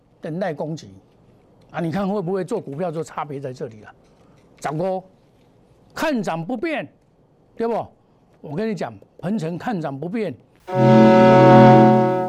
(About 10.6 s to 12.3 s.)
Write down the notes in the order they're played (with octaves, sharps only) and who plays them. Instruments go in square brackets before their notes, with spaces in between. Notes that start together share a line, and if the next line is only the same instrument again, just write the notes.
[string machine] C3 A3 E4 [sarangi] F#3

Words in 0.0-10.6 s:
等待攻击。啊，你看会不会做股票就差别在这里了？涨哥，看涨不变，对不？我跟你讲，鹏程看涨不变，